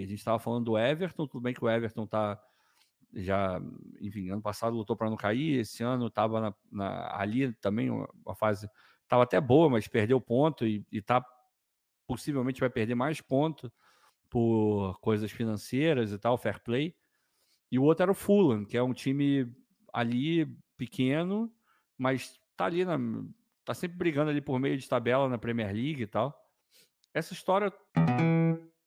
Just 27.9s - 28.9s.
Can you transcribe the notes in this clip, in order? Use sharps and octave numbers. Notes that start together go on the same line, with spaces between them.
E2
B2
E3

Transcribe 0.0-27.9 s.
A gente estava falando do Everton, tudo bem que o Everton está já, enfim, ano passado lutou para não cair, esse ano estava ali também uma fase, estava até boa, mas perdeu ponto e, está possivelmente vai perder mais ponto por coisas financeiras e tal, fair play. E o outro era o Fulham, que é um time ali pequeno, mas tá ali na tá sempre brigando ali por meio de tabela na Premier League e tal. Essa história